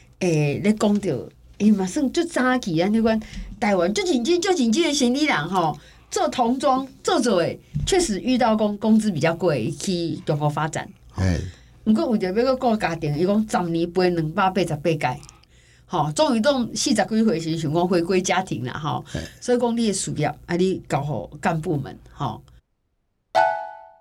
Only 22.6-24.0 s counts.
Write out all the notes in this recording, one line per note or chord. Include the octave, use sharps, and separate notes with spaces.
E5 F#5 G#5 A5 F#6